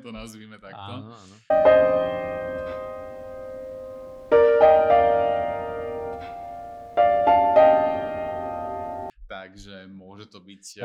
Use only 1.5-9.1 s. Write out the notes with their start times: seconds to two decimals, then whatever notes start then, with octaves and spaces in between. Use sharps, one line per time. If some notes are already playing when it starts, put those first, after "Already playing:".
Already playing: D5 D#5 G5
1.65 C5 D#5
4.32 A#4 D5
4.61 D#5 G5
4.90 D5 F5
6.97 D5 F5
7.27 F5 A5
7.56 D#5 G5